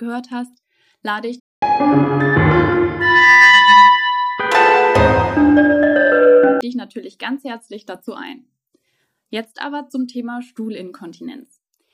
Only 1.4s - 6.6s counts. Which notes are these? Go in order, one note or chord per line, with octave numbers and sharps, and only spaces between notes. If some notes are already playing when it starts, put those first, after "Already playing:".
G#5
D4
C#3
A6
D#2
F4
F4
B5 A6
G#4 B4 G5
A3 F4 F#5 A5
E2 G#2 C4 D#4 C5 A#5
D4
D5
D#5
C#5
B4
C#4